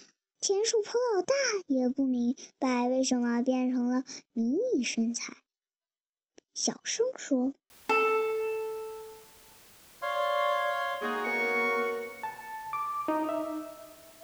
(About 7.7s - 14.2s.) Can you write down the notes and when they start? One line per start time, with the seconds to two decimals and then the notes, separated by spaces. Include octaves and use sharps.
7.89 A4
10.02 C#5 D5 F5 C6
11.02 G#3 A#3 D#4 F#4 G#4
11.25 B3 C#4 A#4 C#6
12.23 A5
12.73 D6
13.08 D#4
13.29 E5